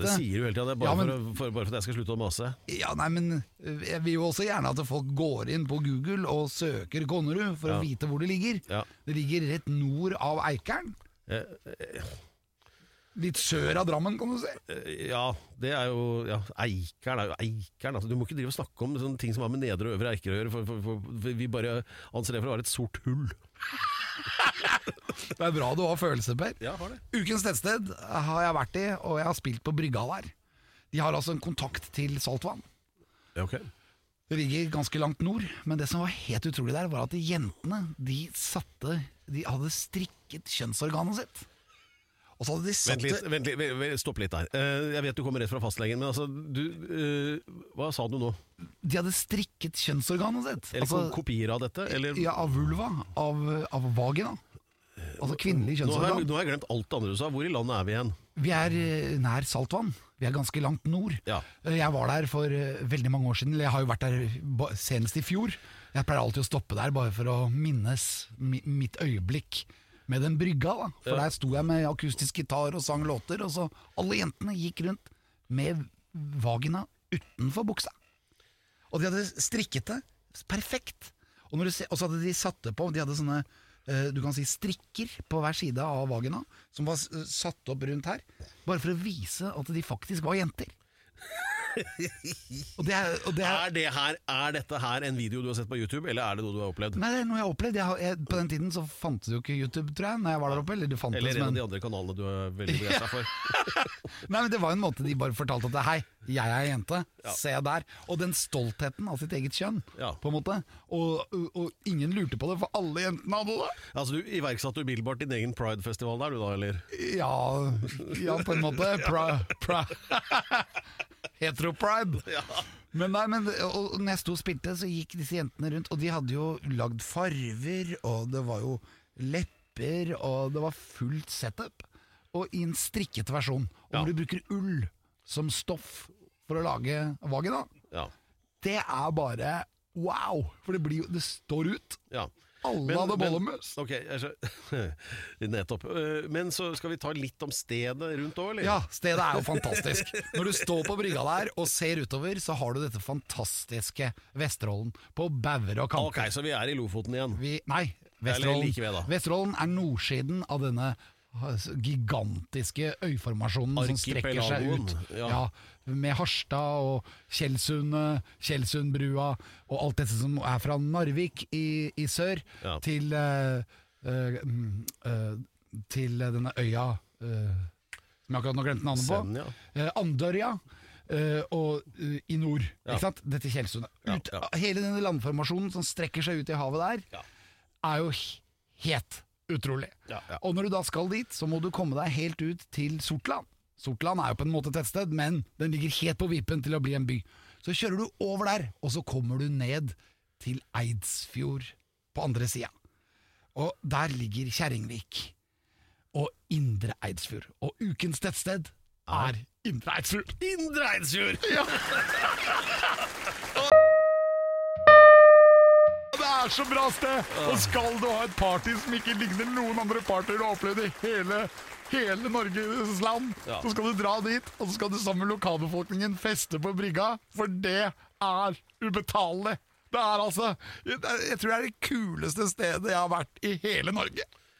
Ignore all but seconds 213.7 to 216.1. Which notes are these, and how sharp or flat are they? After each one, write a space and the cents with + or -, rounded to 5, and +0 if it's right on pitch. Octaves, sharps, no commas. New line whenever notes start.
D#5 +15
D#5 -45